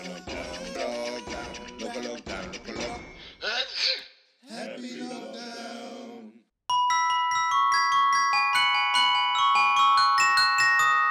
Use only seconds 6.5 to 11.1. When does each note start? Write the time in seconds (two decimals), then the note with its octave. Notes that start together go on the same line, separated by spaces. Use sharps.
6.70 B5
6.90 E6 B6
7.10 B5
7.31 E6 B6
7.51 C#6
7.72 G#6 B6
7.92 C#6
8.13 G#6 B6
8.33 G#5
8.53 B5 F#6 C#7 F#7
8.74 G#5
8.94 B5 F#6 C#7 F#7
9.15 G#5
9.35 C#6 E6
9.55 G#5
9.76 C#6 E6
9.97 F#6
10.18 A#6 E7
10.37 F#6
10.58 A#6 E7
10.79 D#6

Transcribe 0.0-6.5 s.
lockdown, lockdown, lock a lockdown, lock a lock. Happy lockdown.